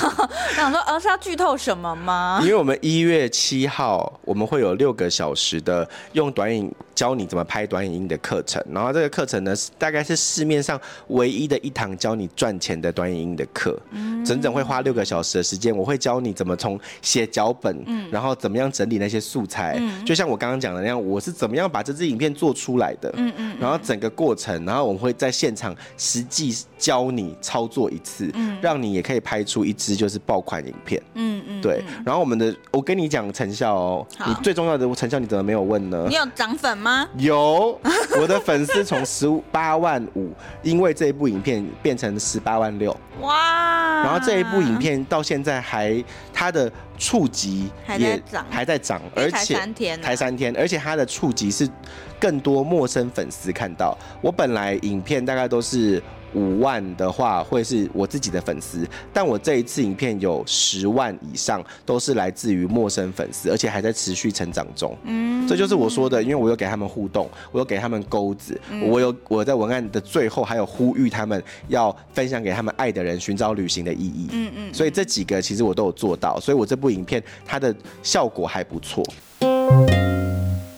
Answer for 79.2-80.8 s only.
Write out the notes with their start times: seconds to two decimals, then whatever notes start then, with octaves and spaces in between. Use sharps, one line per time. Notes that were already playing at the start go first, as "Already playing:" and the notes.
79.42 C4
79.67 C3 C5
79.88 F#2 D#5 F5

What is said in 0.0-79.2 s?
想说，而是要剧透什么吗？因为我们一月七号我们会有六个小时的用短影教你怎么拍短影音的课程，然后这个课程呢，大概是市面上唯一的一堂教你赚钱的短影音的课，嗯整整会花六个小时的时间。我会教你怎么从写脚本，嗯然后怎么样整理那些素材，就像我刚刚讲的那样，我是怎么样把这支影片做出来的，嗯嗯，然后整个过程，然后我们会在现场实际教你操作。做一次，嗯，让你也可以拍出一支就是爆款影片，嗯嗯，对。然后我们的，我跟你讲成效哦，你最重要的成效你怎么没有问呢？你有涨粉吗？有，我的粉丝从十八万五，因为这一部影片变成十八万六，哇！然后这一部影片到现在还它的触及也还在涨，而且才三天，才三天，而且它的触及是更多陌生粉丝看到。我本来影片大概都是。五万的话会是我自己的粉丝，但我这一次影片有十万以上都是来自于陌生粉丝，而且还在持续成长中。嗯，这就是我说的，因为我有给他们互动，我有给他们钩子，我有我在文案的最后还有呼吁他们要分享给他们爱的人，寻找旅行的意义。嗯嗯，所以这几个其实我都有做到，所以我这部影片它的效果还不错。